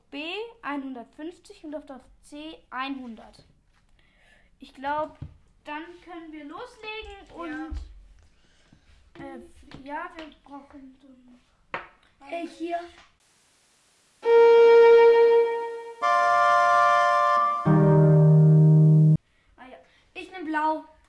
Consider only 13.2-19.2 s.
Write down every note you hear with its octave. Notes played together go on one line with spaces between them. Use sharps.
A#4
D5 F5 C6 D6
D#3 G3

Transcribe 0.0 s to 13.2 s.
B 150 und auf Dorf C 100. Ich glaube, dann können wir loslegen und äh, ja, wir brauchen so Hey, hier.